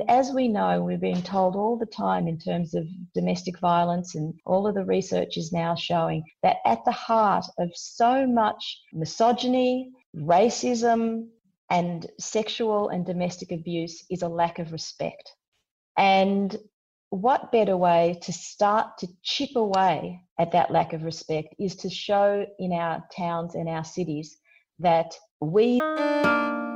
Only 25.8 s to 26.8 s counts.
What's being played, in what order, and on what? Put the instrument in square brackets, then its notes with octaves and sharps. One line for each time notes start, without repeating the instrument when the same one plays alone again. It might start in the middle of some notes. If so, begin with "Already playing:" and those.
Already playing: [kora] D#4
[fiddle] D4
[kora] A#3